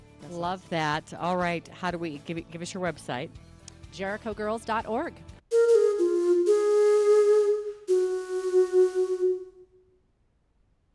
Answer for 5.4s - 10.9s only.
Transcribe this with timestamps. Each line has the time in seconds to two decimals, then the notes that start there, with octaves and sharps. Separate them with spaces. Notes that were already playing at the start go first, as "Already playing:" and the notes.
5.52 A#4
5.69 A#4
5.75 G#4
5.99 F4
6.47 G#4
7.88 F#4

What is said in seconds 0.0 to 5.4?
Love that. All right. How do we give it, give us your website? JerichoGirls.org.